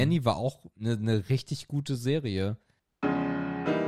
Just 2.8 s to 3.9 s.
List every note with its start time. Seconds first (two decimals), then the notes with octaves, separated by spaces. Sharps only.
3.03 E2 C#3 F3 G#3 C#4
3.66 E3 G3 A#3 D#4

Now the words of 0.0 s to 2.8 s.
Nanny war auch eine ne richtig gute Serie.